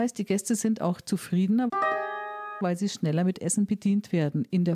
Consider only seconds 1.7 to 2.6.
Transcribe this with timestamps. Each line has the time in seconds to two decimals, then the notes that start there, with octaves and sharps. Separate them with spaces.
1.72 G4
1.82 D#5
1.91 G#4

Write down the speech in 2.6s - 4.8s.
weil sie schneller mit Essen bedient werden. In der